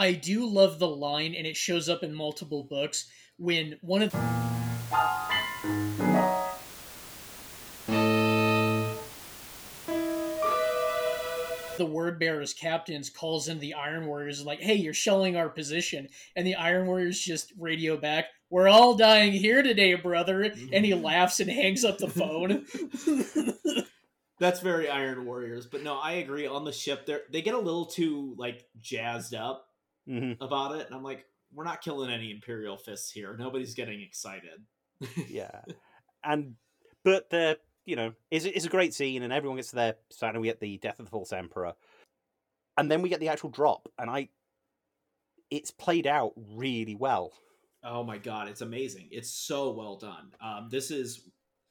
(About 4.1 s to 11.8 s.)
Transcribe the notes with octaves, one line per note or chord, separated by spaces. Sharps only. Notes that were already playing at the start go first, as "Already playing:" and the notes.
E2 A#2
F#5 G#5 A5 C6 D#6 F6
B5 C6 A6 B6 C7 F#7
G#2
D3 D#3 F#3 B3 G#4
C#5 D#5 E5 F#5 A#5 D#6
A2 A4 D#5
E4 D#5
B4 E5 D6